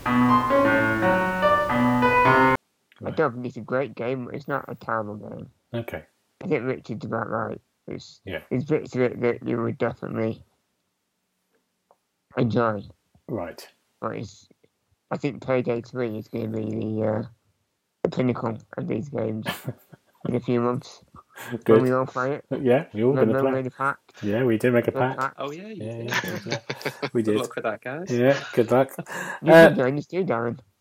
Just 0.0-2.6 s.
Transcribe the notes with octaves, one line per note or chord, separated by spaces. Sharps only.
B2
C6
C#4
A2
F#3
D5
B2
B4
C3